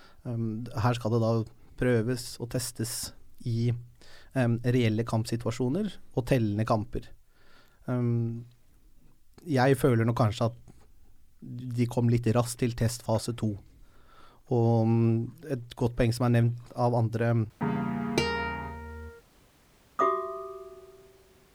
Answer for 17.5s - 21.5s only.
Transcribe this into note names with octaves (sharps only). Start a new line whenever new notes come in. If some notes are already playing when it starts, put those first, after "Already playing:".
E2 G2 C#3 A#3
D#2 A#4
F#4 G4 E5 D6 D#6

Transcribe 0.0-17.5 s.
Her skal det da prøves og testes i reelle kampsituasjoner og tellende kamper. Um, jeg føler nok kanskje at de kom litt raskt til testfase to. Og et godt poeng som er nevnt av andre,